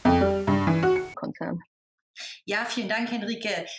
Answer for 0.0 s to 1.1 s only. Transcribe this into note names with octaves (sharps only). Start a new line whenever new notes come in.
F2
G3
G2
E3
F#4
C#7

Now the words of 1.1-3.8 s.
Konzern. Ja, vielen Dank, Henrike.